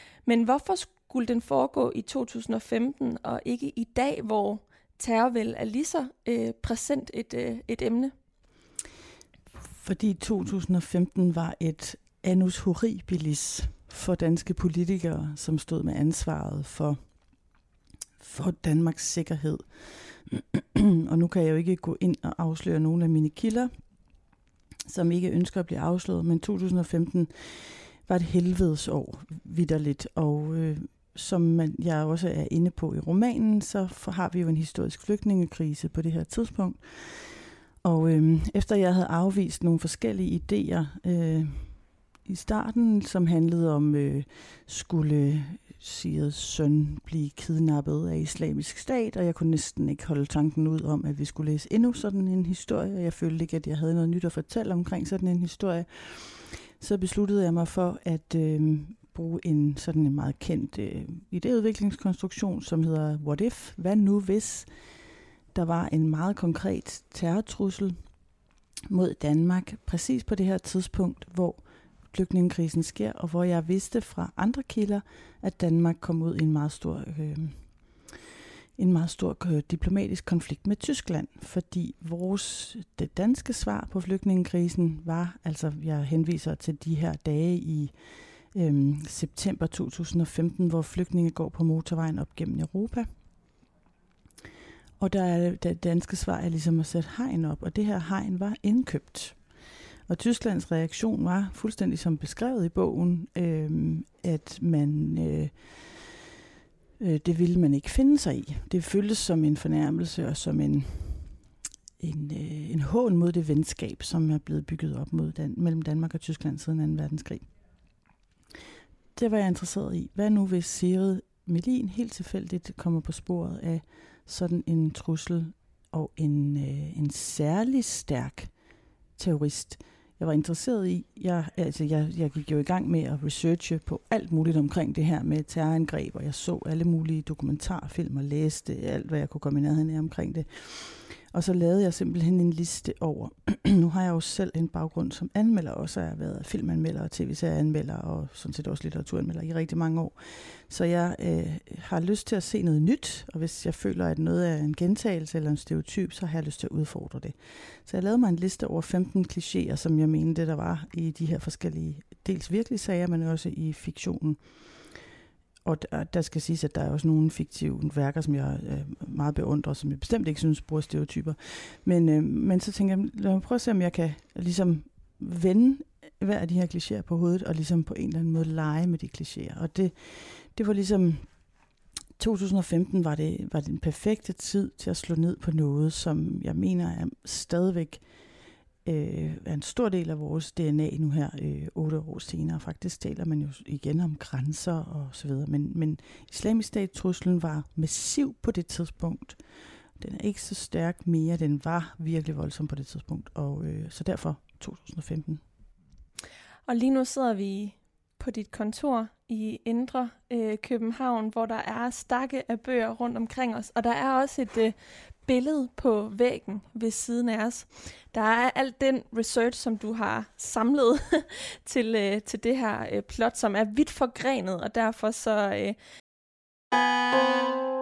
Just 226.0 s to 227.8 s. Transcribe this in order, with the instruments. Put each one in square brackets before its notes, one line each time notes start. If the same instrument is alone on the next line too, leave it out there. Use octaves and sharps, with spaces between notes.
[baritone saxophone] B3 [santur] G#5
[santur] C4 G#5 A5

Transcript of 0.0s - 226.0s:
Men hvorfor skulle den foregå i 2015 og ikke i dag, hvor terror vel er lige så øh, præsent et, øh, et emne? Fordi 2015 var et annus horribilis for danske politikere, som stod med ansvaret for, for Danmarks sikkerhed. og nu kan jeg jo ikke gå ind og afsløre nogle af mine kilder, som ikke ønsker at blive afsløret, men 2015 var et helvedes år vidderligt, og øh, som jeg også er inde på i romanen, så har vi jo en historisk flygtningekrise på det her tidspunkt. Og øh, efter jeg havde afvist nogle forskellige idéer øh, i starten, som handlede om, øh, skulle Sirets søn blive kidnappet af islamisk stat, og jeg kunne næsten ikke holde tanken ud om, at vi skulle læse endnu sådan en historie, og jeg følte ikke, at jeg havde noget nyt at fortælle omkring sådan en historie. Så besluttede jeg mig for, at øh, bruge en sådan en meget kendt øh, idéudviklingskonstruktion, som hedder What If? Hvad nu hvis der var en meget konkret terrortrussel mod Danmark, præcis på det her tidspunkt, hvor flygtningekrisen sker, og hvor jeg vidste fra andre kilder, at Danmark kom ud i en meget stor, øh, en meget stor øh, diplomatisk konflikt med Tyskland, fordi vores, det danske svar på flygtningekrisen var, altså jeg henviser til de her dage i øhm, september 2015, hvor flygtninge går på motorvejen op gennem Europa. Og der er det danske svar er ligesom at sætte hegn op, og det her hegn var indkøbt. Og Tysklands reaktion var fuldstændig som beskrevet i bogen, øh, at man øh, øh, det ville man ikke finde sig i. Det føltes som en fornærmelse og som en en, øh, en hån mod det venskab, som er blevet bygget op mod Dan- mellem Danmark og Tyskland siden 2. verdenskrig det var jeg interesseret i. Hvad nu hvis Sirid Melin helt tilfældigt kommer på sporet af sådan en trussel og en, øh, en særlig stærk terrorist? Jeg var interesseret i, jeg, altså jeg, jeg gik jo i gang med at researche på alt muligt omkring det her med terrorangreb, og jeg så alle mulige dokumentarfilm og læste alt, hvad jeg kunne komme i nærheden af omkring det. Og så lavede jeg simpelthen en liste over. nu har jeg jo selv en baggrund som anmelder, og jeg har jeg været filmanmelder og tv-serieanmelder og sådan set også litteraturanmelder i rigtig mange år. Så jeg øh, har lyst til at se noget nyt, og hvis jeg føler, at noget er en gentagelse eller en stereotyp, så har jeg lyst til at udfordre det. Så jeg lavede mig en liste over 15 klichéer, som jeg mente, der var i de her forskellige, dels virkelige sager, men også i fiktionen. Og der, der skal siges, at der er også nogle fiktive værker, som jeg øh, meget beundrer, som jeg bestemt ikke synes bruger stereotyper. Men, øh, men så tænker jeg, lad mig prøve at se, om jeg kan ligesom vende hver af de her klichéer på hovedet, og ligesom på en eller anden måde lege med de klichéer. Og det, det var ligesom, 2015 var det, var det den perfekte tid til at slå ned på noget, som jeg mener er stadigvæk øh, Øh, er en stor del af vores DNA nu her, øh, otte år senere. Faktisk taler man jo igen om grænser og så videre. Men, men islamisk stat-truslen var massiv på det tidspunkt. Den er ikke så stærk mere. Den var virkelig voldsom på det tidspunkt. Og øh, så derfor 2015. Og lige nu sidder vi på dit kontor i Indre øh, København, hvor der er stakke af bøger rundt omkring os. Og der er også et øh, billede på væggen ved siden af os. Der er alt den research, som du har samlet til, øh, til det her øh, plot, som er vidt forgrenet, og derfor så, øh,